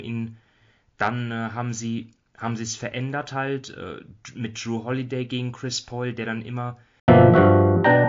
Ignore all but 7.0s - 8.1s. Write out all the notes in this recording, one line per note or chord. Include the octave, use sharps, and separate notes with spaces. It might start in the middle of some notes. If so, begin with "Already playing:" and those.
G1 B2 F3 A#3 E5
G2 F3 F#4 E5
B2 D4 D5 G5 A#5